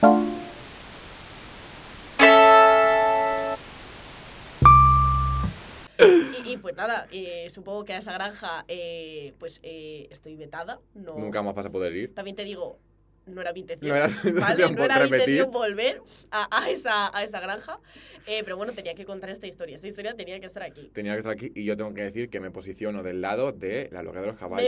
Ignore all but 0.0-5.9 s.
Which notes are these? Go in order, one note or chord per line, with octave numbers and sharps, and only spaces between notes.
A3 D4 F4 F#4
C#4 A4 E5
C2 D6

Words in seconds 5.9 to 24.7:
Y, y pues nada, eh, supongo que a esa granja pues pues eh, estoy vetada. No, Nunca más vas a poder ir. también te digo, no era mi intención. No era ¿vale? No era mi intención volver a, a esa, a esa granja. Eh, pero bueno, tenía que contar esta historia. Esta historia tenía que estar aquí. Tenía que estar aquí y yo tengo que decir que me posiciono del lado de la loca de los caballos.